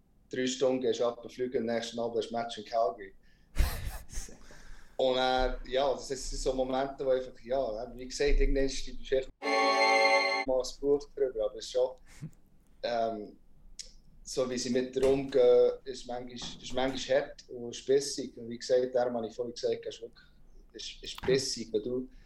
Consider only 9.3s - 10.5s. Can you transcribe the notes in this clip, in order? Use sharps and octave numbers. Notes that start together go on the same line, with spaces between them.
A3 C#4 G4 A4 C#6 C7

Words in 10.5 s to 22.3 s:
mal ein Buch drüber, aber es ist schon, ähm, so wie sie mit dir umgehen, ist manchmal, ist manchmal hart und spessig. Und wie gesagt, darum habe ich vorhin gesagt, ist, wirklich, ist, ist bissig, wenn du,